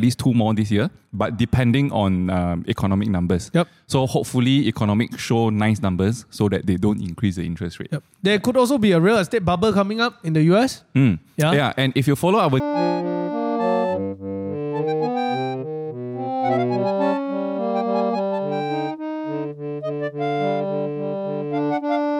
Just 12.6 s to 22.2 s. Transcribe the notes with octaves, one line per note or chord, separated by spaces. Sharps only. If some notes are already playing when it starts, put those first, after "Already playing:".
Already playing: D4
F3 G#5
D4
A#3
F#3 A5
G2
G2
D3
D#3 A5
G5
B3 G#5
G5
C3
D#3
B2
C4
B2 F#5
E5
F5
G3 G#5
G#5
C#4 A5
G3
A#3
G5
G3
G#5
G3 G#5
A5
D3
G5
D#4
D#4
D3
D3
D3 D#5
D5
D3
F5
G3
D3
G3
D3
D4 F5
F#5
D4
F5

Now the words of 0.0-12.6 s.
least two more this year, but depending on um, economic numbers. Yep. So hopefully, economic show nice numbers so that they don't increase the interest rate. Yep. There could also be a real estate bubble coming up in the US. Mm. Yeah. Yeah, and if you follow our